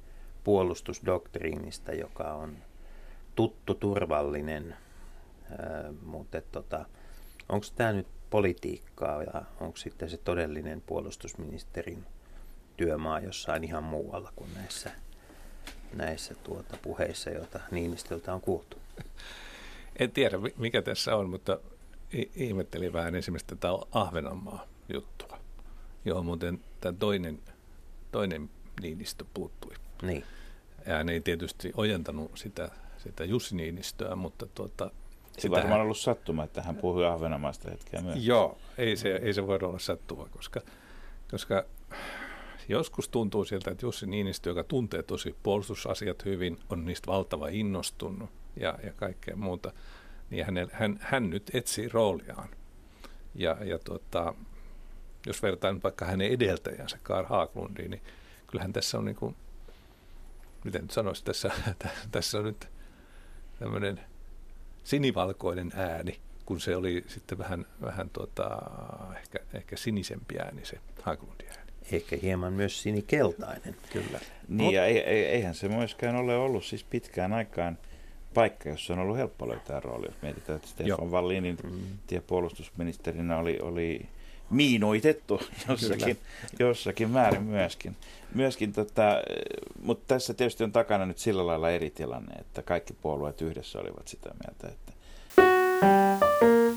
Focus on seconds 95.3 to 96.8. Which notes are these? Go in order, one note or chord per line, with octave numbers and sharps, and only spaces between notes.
F#4
G3
D5
A#3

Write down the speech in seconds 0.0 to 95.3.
puolustusdoktriinista, joka on tuttu, turvallinen, mutta tota, onko tämä nyt politiikkaa ja onko sitten se todellinen puolustusministerin työmaa jossain ihan muualla kuin näissä, näissä tuota puheissa, joita Niinistöltä on kuultu? En tiedä, mikä tässä on, mutta ihmettelin vähän esimerkiksi tätä Ahvenanmaa juttua, johon muuten tämä toinen, toinen Niinistö puuttui. Niin. Ja hän ei tietysti ojentanut sitä, sitä Jussi Niinistöä, mutta tuota, se on varmaan ollut sattuma, että hän puhui Ahvenamaista hetkeä myös. Joo, ei se, ei se voi olla sattuma, koska, koska joskus tuntuu siltä, että Jussi Niinistö, joka tuntee tosi puolustusasiat hyvin, on niistä valtava innostunut ja, ja kaikkea muuta, niin hän, hän, hän nyt etsii rooliaan. Ja, ja tuota, jos vertaan vaikka hänen edeltäjänsä Karl Haaglundiin, niin kyllähän tässä on niin kuin, miten nyt sanoisi, tässä, tässä on nyt tämmöinen sinivalkoinen ääni, kun se oli sitten vähän, vähän tota, ehkä, ehkä sinisempi ääni se Haglundin ääni. Ehkä hieman myös sinikeltainen, kyllä. Niin, ja eihän se myöskään ole ollut siis pitkään aikaan paikka, jossa on ollut helppo löytää rooli. Jos mietitään, että Stefan Wallinin mm. puolustusministerinä oli, oli miinoitettu jossakin, jossakin määrin myöskin. myöskin tota, mutta tässä tietysti on takana nyt sillä lailla eri tilanne, että kaikki puolueet yhdessä olivat sitä mieltä, että